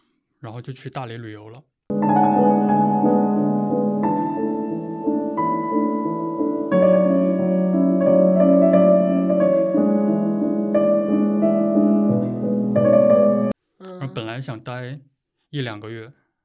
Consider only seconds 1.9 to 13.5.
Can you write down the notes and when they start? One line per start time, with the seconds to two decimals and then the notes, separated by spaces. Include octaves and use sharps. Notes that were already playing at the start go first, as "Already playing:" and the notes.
Already playing: D3 G#3 B3 D4
2.02 D3 A5
2.09 G#5
2.16 F#5
2.23 G#5
2.36 G#3 B3 D4
2.69 D3 G#5
3.02 G#3 B3 D4
3.36 D3
3.70 G#3 B3 D4
4.03 E3 A5
4.37 A3 D4
4.70 E3
5.04 A3 D4
5.37 E3 B5
5.71 A3 D4
6.05 E3
6.38 A3 D4
6.72 F#3 C#5
6.82 D5
6.93 C#5
7.05 C#4 E4
7.39 F#3
7.72 C#4 E4
8.01 C#5
8.06 F#3 D5
8.35 E5
8.40 C#4 E4 D5
8.61 E5
8.73 F#3 D5
9.06 C#4 E4
9.30 D5
9.40 E3 C#5
9.74 G#3 D4
10.08 E3
10.41 G#3 D4
10.74 E3 D5
11.08 G#3 D4
11.42 E3 E5
11.75 G#3 D4
12.09 B2
12.42 G#3 B3
12.76 B2 D5
12.85 C#5
12.93 D5
13.10 G#3 B3 D5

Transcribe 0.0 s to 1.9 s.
然后就去大理旅游了。